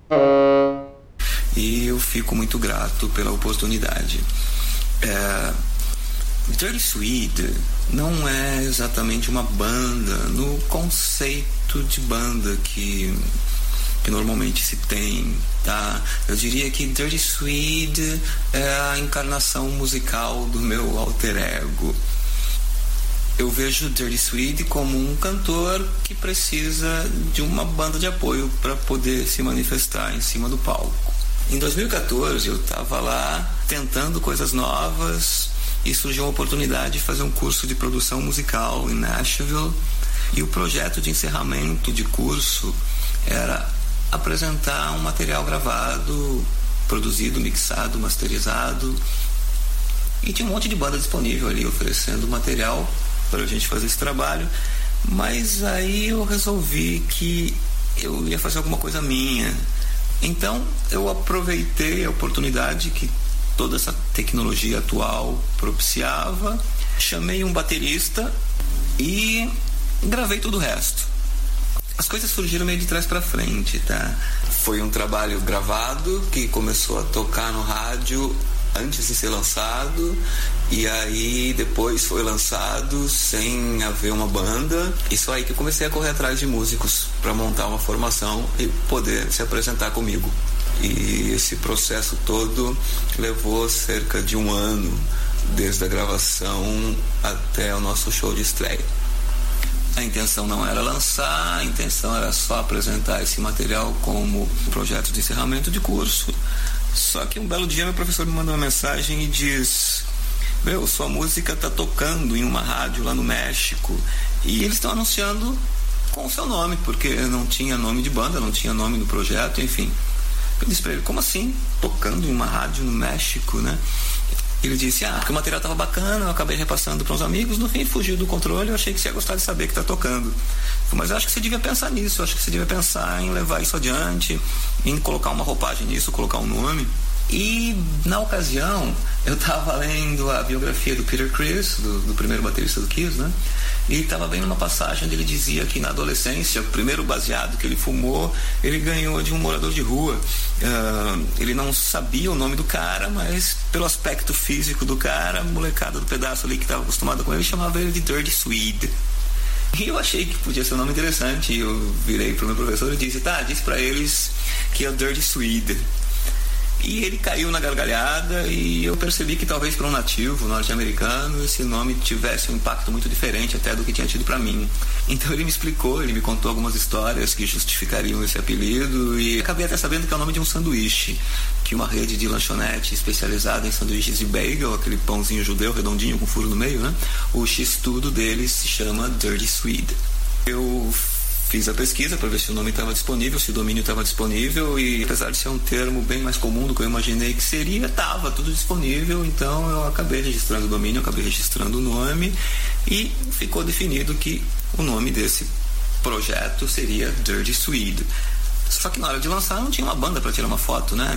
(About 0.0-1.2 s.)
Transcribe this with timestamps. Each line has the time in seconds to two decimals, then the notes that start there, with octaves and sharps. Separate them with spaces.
0.11 D#3
0.16 C#3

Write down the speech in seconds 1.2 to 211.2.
e eu fico muito grato pela oportunidade. É, Dirty Swede não é exatamente uma banda no conceito de banda que, que normalmente se tem, tá? Eu diria que Dirty Swede é a encarnação musical do meu alter ego eu vejo Dirty Swede como um cantor que precisa de uma banda de apoio para poder se manifestar em cima do palco. Em 2014 eu estava lá tentando coisas novas e surgiu a oportunidade de fazer um curso de produção musical em Nashville e o projeto de encerramento de curso era apresentar um material gravado, produzido, mixado, masterizado e tinha um monte de banda disponível ali oferecendo material para a gente fazer esse trabalho. Mas aí eu resolvi que eu ia fazer alguma coisa minha. Então eu aproveitei a oportunidade que toda essa tecnologia atual propiciava, chamei um baterista e gravei todo o resto. As coisas surgiram meio de trás para frente, tá? Foi um trabalho gravado que começou a tocar no rádio antes de ser lançado e aí depois foi lançado sem haver uma banda. Isso aí que eu comecei a correr atrás de músicos para montar uma formação e poder se apresentar comigo. E esse processo todo levou cerca de um ano, desde a gravação até o nosso show de estreia. A intenção não era lançar, a intenção era só apresentar esse material como projeto de encerramento de curso. Só que um belo dia meu professor me manda uma mensagem e diz: Meu, sua música está tocando em uma rádio lá no México e eles estão anunciando com o seu nome, porque não tinha nome de banda, não tinha nome no projeto, enfim. Eu disse para ele, como assim? Tocando em uma rádio no México, né? Ele disse, ah, porque o material estava bacana, eu acabei repassando para uns amigos, no fim fugiu do controle, eu achei que você ia gostar de saber que está tocando. Mas eu acho que você devia pensar nisso, eu acho que você devia pensar em levar isso adiante, em colocar uma roupagem nisso, colocar um nome. E na ocasião, eu estava lendo a biografia do Peter Chris, do, do, primeiro baterista do Kiss, né? E estava vendo uma passagem onde ele dizia que na adolescência, o primeiro baseado que ele fumou, ele ganhou de um morador de rua. Uh, ele não sabia o nome do cara, mas pelo aspecto físico do cara, molecada do pedaço ali que estava acostumada com ele chamava ele de Dirty Swede. E eu achei que podia ser um nome interessante. Eu virei pro meu professor e disse: tá, disse para eles que é o Dirty Swede. E ele caiu na gargalhada e eu percebi que talvez para um nativo norte-americano esse nome tivesse um impacto muito diferente até do que tinha tido para mim. Então ele me explicou, ele me contou algumas histórias que justificariam esse apelido e acabei até sabendo que é o nome de um sanduíche, que uma rede de lanchonete especializada em sanduíches de bagel, aquele pãozinho judeu redondinho com furo no meio, né? O x-tudo deles se chama Dirty Swede. Eu fiz a pesquisa para ver se o nome estava disponível, se o domínio estava disponível e apesar de ser um termo bem mais comum do que eu imaginei que seria, estava tudo disponível, então eu acabei registrando o domínio, acabei registrando o nome e ficou definido que o nome desse projeto seria Dirty Swede. Só que na hora de lançar não tinha uma banda para tirar uma foto, né?